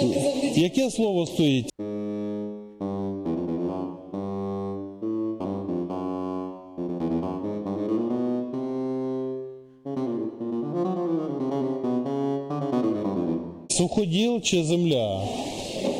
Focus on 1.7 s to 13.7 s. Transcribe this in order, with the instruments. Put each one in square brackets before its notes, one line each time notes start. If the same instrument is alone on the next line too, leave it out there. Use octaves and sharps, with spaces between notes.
[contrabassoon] G#2
G2
E2
F2
E2
F2
F#2
G2
A2
F#2
G2
F2
F#2
F2
F2
E2
E2
F#2
G#2
G2
G#2
A2
A#2
B2
C3
C#3
C3
A#2
A2
A#2
A#2
D3
F3
F#3
F3
E3
D#3
C#3
C3
C#3
C3
B2
C#3
D3
C#3
B2
A2
G#2
G2
F2
E2